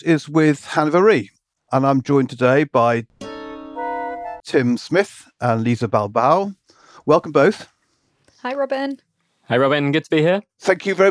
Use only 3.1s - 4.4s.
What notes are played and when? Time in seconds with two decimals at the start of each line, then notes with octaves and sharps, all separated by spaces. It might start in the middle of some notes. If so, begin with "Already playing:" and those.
3.21 C#4 D#4 A4
3.76 B4 F5 A#5
4.24 E5 A5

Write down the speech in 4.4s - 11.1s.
Tim Smith and Lisa Balboa. Welcome both. Hi, Robin. Hi, Robin. Good to be here. Thank you very